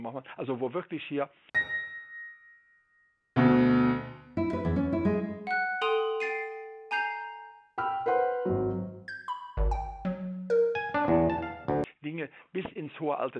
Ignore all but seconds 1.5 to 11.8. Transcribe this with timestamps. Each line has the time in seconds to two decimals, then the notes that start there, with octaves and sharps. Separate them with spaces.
1.55 A#6
3.36 D2 B2
4.37 E4
4.53 B4
4.65 E2
4.76 C#4
4.93 E4
5.05 G#3
5.47 F#5 F#6
5.81 A4 G5 C6 D#6 D#7 F7
6.20 G5 A6 C7 D#7
6.91 G#5 A#5 G6 C7 F7
7.78 G5 B5 E6 F6
8.06 B4 C5 F#5 C6
8.45 G#1 F#3
9.08 G6
9.28 B5
9.57 G#1
9.71 G5
10.05 F#3
10.50 A#4
10.75 G#5
10.94 D4
11.08 E2
11.30 A5
11.42 F5
11.68 D2